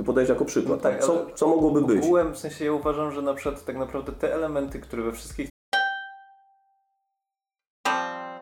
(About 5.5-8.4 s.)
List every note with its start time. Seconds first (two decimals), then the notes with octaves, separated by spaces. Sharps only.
5.73 G5
7.85 F3 G3 C4